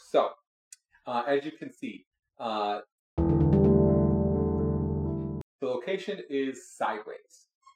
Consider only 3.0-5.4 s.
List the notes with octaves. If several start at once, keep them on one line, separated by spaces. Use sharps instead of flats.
E1 E3
D3
E1 D3
G3
D3 A3
D3
D3
D3
D3
D3
E4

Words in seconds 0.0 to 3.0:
So uh, as you can see, uh,